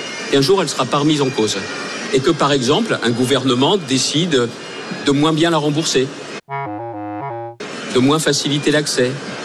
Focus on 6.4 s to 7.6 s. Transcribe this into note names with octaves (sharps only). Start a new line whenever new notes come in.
C#3
G#2
A#2
G#2
C#3
A#2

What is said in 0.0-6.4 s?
qu'un jour elle sera pas remise en cause? Et que par exemple, un gouvernement décide de moins bien la rembourser,